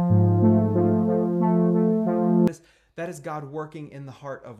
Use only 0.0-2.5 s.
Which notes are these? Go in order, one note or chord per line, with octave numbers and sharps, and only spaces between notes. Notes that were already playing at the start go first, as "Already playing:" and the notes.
Already playing: F3
G#2
A3
F3
F3
A3
A3
F3